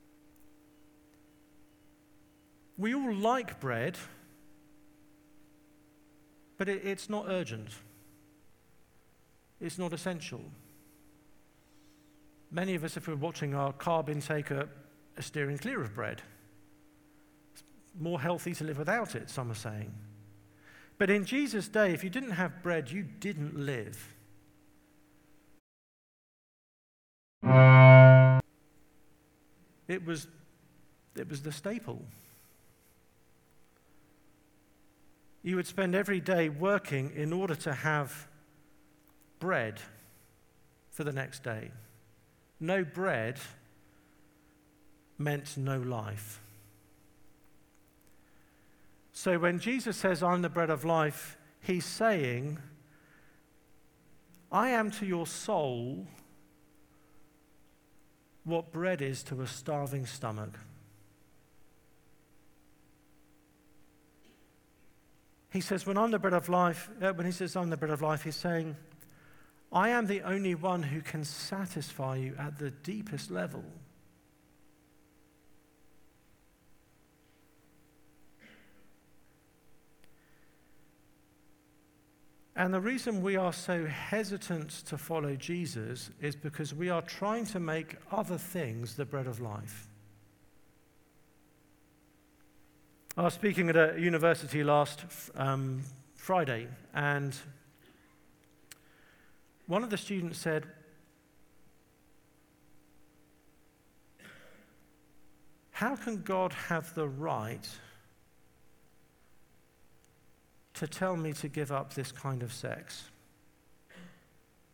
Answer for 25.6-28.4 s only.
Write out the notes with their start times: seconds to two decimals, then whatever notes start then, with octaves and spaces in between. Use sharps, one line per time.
27.44 C3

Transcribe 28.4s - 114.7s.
It was, it was the staple. You would spend every day working in order to have bread for the next day. No bread meant no life. So when Jesus says, I'm the bread of life, he's saying, I am to your soul what bread is to a starving stomach. He says, when I'm the bread of life, uh, when he says I'm the bread of life, he's saying, I am the only one who can satisfy you at the deepest level. And the reason we are so hesitant to follow Jesus is because we are trying to make other things the bread of life. I was speaking at a university last um, Friday, and one of the students said, How can God have the right to tell me to give up this kind of sex?